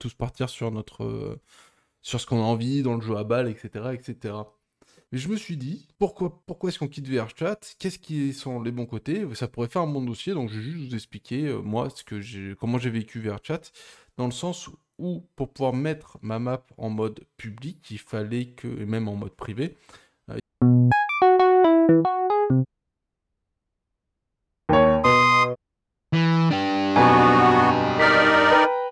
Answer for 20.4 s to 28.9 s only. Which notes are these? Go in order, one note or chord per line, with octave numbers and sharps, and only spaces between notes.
B2
G#5
D6
F#4
F#4
E4
E3
F#4
G#4
C3
D#2 C#5
B2 C6 D#6
E3
D4 G4
B1 F2 B2 B3 F#4 G#5
D#4 A#4 D5 F6 B6
B4 G5 A#5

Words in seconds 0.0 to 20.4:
tous partir sur notre, sur ce qu'on a envie, dans le jeu à balle, etc., etc. Mais je me suis dit, pourquoi, pourquoi est-ce qu'on quitte VRChat Qu'est-ce qui sont les bons côtés? Ça pourrait faire un bon dossier, donc je vais juste vous expliquer, euh, moi, ce que j'ai, comment j'ai vécu VRChat dans le sens où pour pouvoir mettre ma map en mode public, il fallait que, et même en mode privé, euh,